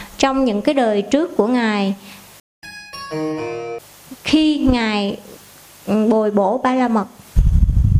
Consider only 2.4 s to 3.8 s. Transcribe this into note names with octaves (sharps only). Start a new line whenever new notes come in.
G#5
C#5
D#3
A#2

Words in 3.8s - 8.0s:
khi Ngài bồi bổ ba la mật.